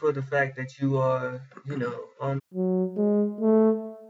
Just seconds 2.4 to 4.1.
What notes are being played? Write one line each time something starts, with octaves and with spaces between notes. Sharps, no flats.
F#3
G#3
A3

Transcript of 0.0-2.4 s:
for the fact that you are, you know, on